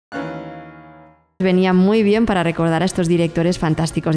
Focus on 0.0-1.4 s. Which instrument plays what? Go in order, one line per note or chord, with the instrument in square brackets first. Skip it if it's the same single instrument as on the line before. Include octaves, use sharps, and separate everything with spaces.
[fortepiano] D#2 E3 C#4 F5 F#6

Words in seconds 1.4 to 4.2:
venía muy bien para recordar a estos directores fantásticos